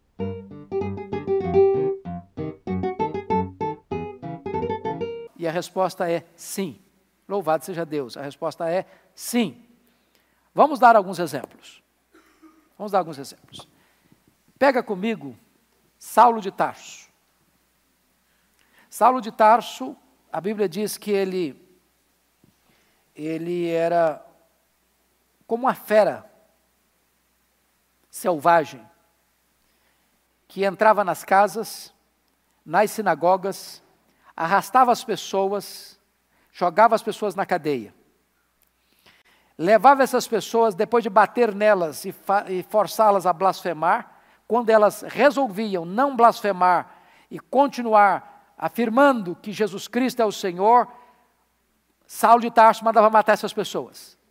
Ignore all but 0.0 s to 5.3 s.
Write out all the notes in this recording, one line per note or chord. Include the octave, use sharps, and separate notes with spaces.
G2 A#4
D3
G4
G2 G#4
G#4
D3 G#4
G4
F2 F#4
G4
C3 D#3
F2
C3 D#3
F#2 F#4
F#4
D#3 A4
G#4
F#2 A4
D#3 A4
E2 G#4
C#3 E3
G#4
E2 A4
A#4
A4
C#3 E3 A4
A#4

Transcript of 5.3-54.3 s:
E a resposta é sim. Louvado seja Deus. A resposta é sim. Vamos dar alguns exemplos. Vamos dar alguns exemplos. Pega comigo Saulo de Tarso. Saulo de Tarso, a Bíblia diz que ele, ele era como uma fera selvagem, que entrava nas casas, nas sinagogas, arrastava as pessoas, jogava as pessoas na cadeia. Levava essas pessoas, depois de bater nelas e, e forçá-las a blasfemar, quando elas resolviam não blasfemar e continuar afirmando que Jesus Cristo é o Senhor, Saulo de Tarso mandava matar essas pessoas.